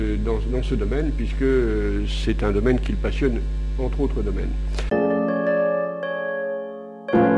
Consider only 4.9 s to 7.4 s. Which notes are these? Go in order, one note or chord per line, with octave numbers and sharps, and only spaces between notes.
F3 A3 C#4 G#4 D5
D5
C#5
D5
C#5
C#5
A2 F3 A3 C#4 F4 B4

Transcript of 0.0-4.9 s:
dans, ce domaine, puisque c'est un domaine qu'il passionne, entre autres domaines.